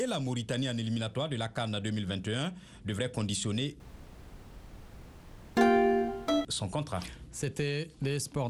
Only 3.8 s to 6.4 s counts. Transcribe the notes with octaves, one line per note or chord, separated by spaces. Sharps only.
A#3 F4 G4 G5
D4 E5